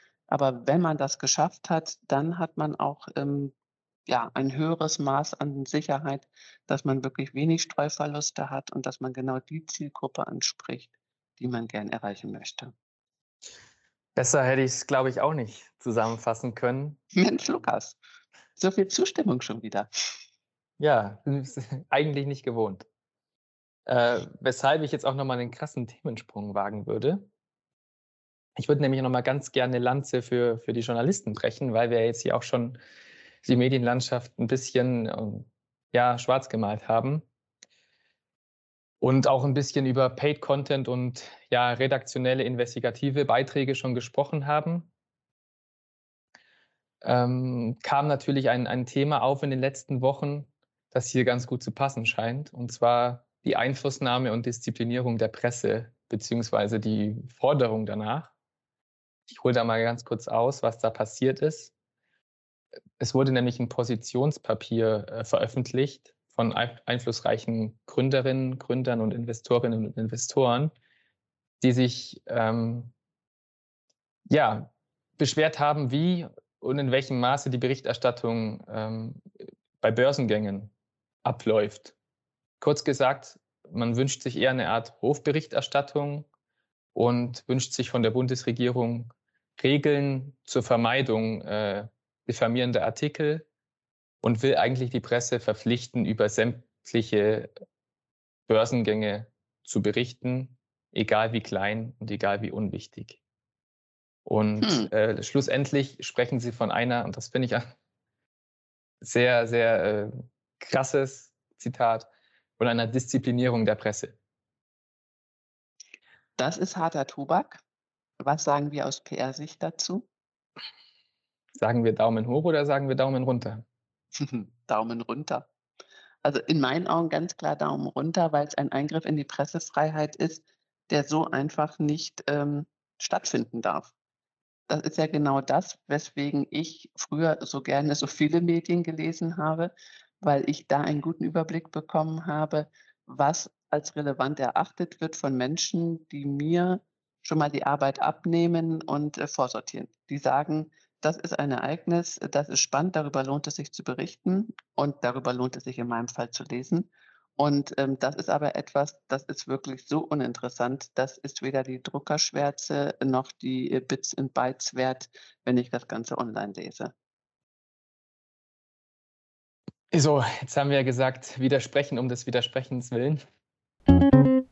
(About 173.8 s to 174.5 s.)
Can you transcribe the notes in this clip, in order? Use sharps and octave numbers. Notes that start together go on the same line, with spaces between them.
F2 C#4
C#4
C#3 C4
C4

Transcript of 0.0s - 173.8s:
Aber wenn man das geschafft hat, dann hat man auch ähm, ja, ein höheres Maß an Sicherheit, dass man wirklich wenig Streuverluste hat und dass man genau die Zielgruppe anspricht, die man gern erreichen möchte. Besser hätte ich es, glaube ich, auch nicht zusammenfassen können. Mensch, Lukas, so viel Zustimmung schon wieder. Ja, eigentlich nicht gewohnt. Äh, weshalb ich jetzt auch nochmal einen krassen Themensprung wagen würde. Ich würde nämlich nochmal ganz gerne Lanze für, für die Journalisten brechen, weil wir jetzt hier auch schon die Medienlandschaft ein bisschen ähm, ja, schwarz gemalt haben. Und auch ein bisschen über Paid Content und ja, redaktionelle, investigative Beiträge schon gesprochen haben. Ähm, kam natürlich ein, ein Thema auf in den letzten Wochen, das hier ganz gut zu passen scheint. Und zwar die Einflussnahme und Disziplinierung der Presse, beziehungsweise die Forderung danach. Ich hole da mal ganz kurz aus, was da passiert ist. Es wurde nämlich ein Positionspapier äh, veröffentlicht von einflussreichen Gründerinnen, Gründern und Investorinnen und Investoren, die sich ähm, ja beschwert haben, wie und in welchem Maße die Berichterstattung ähm, bei Börsengängen abläuft. Kurz gesagt, man wünscht sich eher eine Art Hofberichterstattung und wünscht sich von der Bundesregierung Regeln zur Vermeidung äh, diffamierender Artikel und will eigentlich die Presse verpflichten, über sämtliche Börsengänge zu berichten, egal wie klein und egal wie unwichtig. Und hm. äh, schlussendlich sprechen sie von einer, und das finde ich ein sehr, sehr äh, krasses Zitat, von einer Disziplinierung der Presse. Das ist harter Tobak. Was sagen wir aus PR-Sicht dazu? Sagen wir Daumen hoch oder sagen wir Daumen runter? Daumen runter. Also in meinen Augen ganz klar Daumen runter, weil es ein Eingriff in die Pressefreiheit ist, der so einfach nicht ähm, stattfinden darf. Das ist ja genau das, weswegen ich früher so gerne so viele Medien gelesen habe, weil ich da einen guten Überblick bekommen habe, was als relevant erachtet wird von Menschen, die mir schon mal die Arbeit abnehmen und äh, vorsortieren. Die sagen, das ist ein Ereignis, das ist spannend, darüber lohnt es sich zu berichten und darüber lohnt es sich in meinem Fall zu lesen. Und ähm, das ist aber etwas, das ist wirklich so uninteressant. Das ist weder die Druckerschwärze noch die äh, Bits und Bytes wert, wenn ich das Ganze online lese. So, jetzt haben wir ja gesagt, widersprechen um des Widersprechens willen.